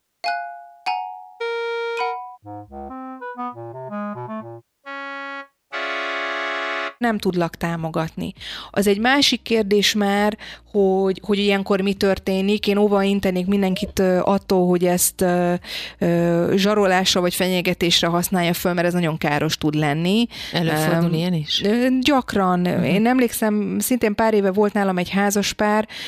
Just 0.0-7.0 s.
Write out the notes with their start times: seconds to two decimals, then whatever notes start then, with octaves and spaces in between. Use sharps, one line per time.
0.24 F5 G#5 F#6
0.86 F#5 G#5 A#5
1.40 A#4
1.97 F#5 B5 D#7
2.43 G#2
2.68 C#2
2.90 C4
3.21 B4
3.37 B3
3.55 A#2
3.73 C3
3.90 G#3
4.15 B2
4.28 A3
4.42 A#2
4.86 C#4
5.72 C#4 F4 G#4 D5 E5 F#5